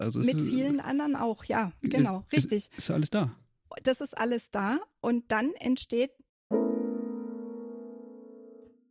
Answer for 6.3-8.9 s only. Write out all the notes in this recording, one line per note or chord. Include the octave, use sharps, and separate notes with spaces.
A3 B3 C#4 E4 A4 A#4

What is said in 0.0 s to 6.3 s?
Also Mit vielen anderen auch, ja, genau, ist, richtig. Ist, ist alles da. Das ist alles da und dann entsteht